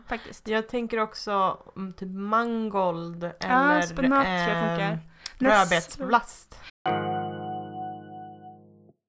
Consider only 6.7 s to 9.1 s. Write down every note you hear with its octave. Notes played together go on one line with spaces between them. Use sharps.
G#2 D#3 F3 F#5